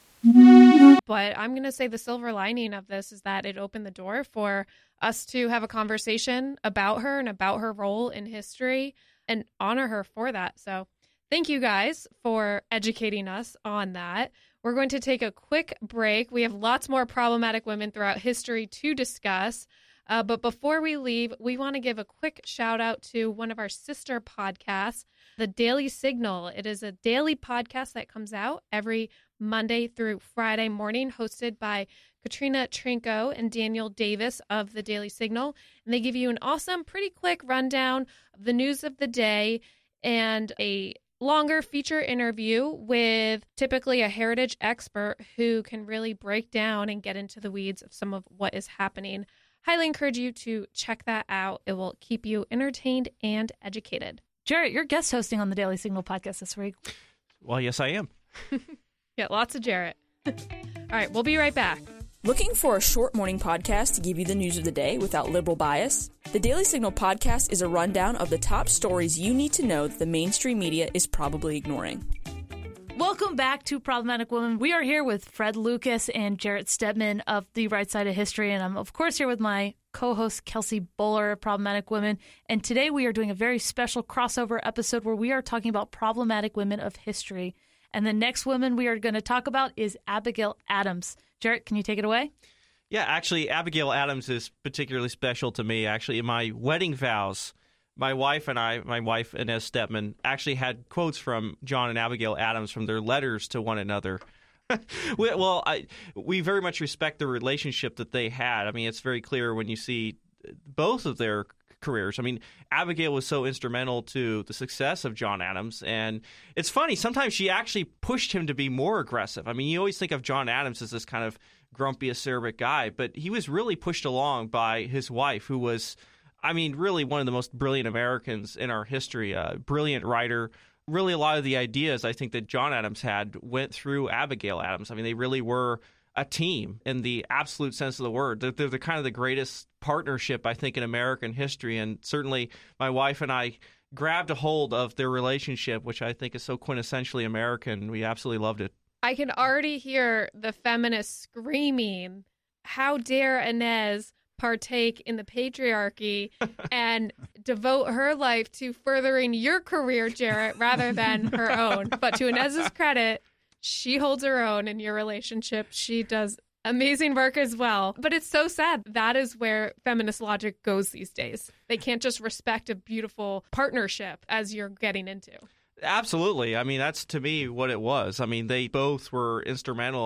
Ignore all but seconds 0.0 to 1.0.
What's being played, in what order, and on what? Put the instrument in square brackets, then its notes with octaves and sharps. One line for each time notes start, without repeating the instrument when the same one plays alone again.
[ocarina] A#3
[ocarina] B3 [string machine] F#4
[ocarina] D#4
C#4